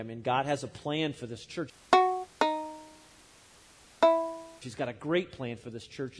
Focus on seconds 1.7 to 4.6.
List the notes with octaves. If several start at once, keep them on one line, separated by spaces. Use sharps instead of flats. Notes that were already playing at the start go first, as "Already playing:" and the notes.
F#4
D#4
E4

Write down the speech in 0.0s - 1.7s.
I mean, God has a plan for this church.